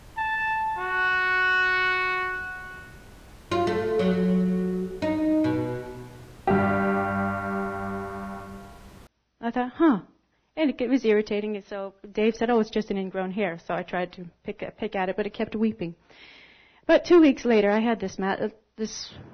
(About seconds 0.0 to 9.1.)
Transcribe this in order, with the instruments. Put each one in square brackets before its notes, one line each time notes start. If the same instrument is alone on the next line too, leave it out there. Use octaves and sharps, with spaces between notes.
[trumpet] A5
F#4
[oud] F4
A3
F#3
D#4
B2
[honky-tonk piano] G2 G4